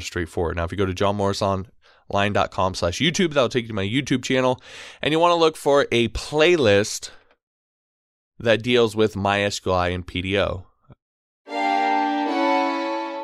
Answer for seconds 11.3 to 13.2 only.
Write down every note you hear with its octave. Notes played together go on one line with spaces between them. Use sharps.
A#3 D4 G4 F5
C#4 E4 A4 F#5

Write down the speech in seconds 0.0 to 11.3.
straightforward. Now, if you go to johnmorrisonline.com slash YouTube, that'll take you to my YouTube channel. And you want to look for a playlist that deals with MySQLi and PDO.